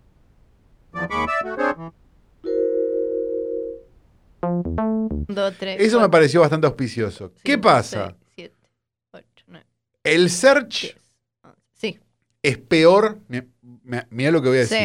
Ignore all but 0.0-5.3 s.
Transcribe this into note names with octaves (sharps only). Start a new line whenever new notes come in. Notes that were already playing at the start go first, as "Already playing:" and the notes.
E2 F3 D5
D#2 G#3 B5 C#6 D6
D5 E5 E6
A3 F#4
C4 D4 G#4 C5 C#5
E3
E4 F#4 A#4 C5
F3
E2
A3
D2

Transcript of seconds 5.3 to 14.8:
Un, dos, tres, Eso me pareció bastante auspicioso. ¿Qué pasa? seis, siete, ocho, nueve, El search. Sí, es peor. Mira lo que voy a decir.